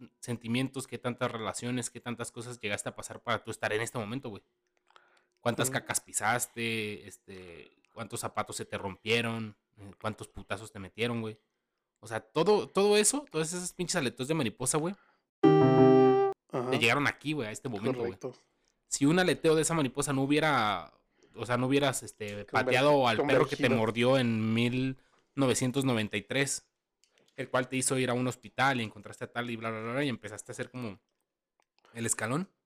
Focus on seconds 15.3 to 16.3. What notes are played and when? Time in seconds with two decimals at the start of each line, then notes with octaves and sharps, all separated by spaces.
15.44 D#3 G4
15.61 C3
15.78 C3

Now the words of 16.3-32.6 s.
te llegaron aquí, güey, a este momento, güey. Si un aleteo de esa mariposa no hubiera, o sea, no hubieras este, Conver- pateado al perro que te mordió en 1993, el cual te hizo ir a un hospital y encontraste a tal y bla, bla, bla, bla, y empezaste a hacer como el escalón.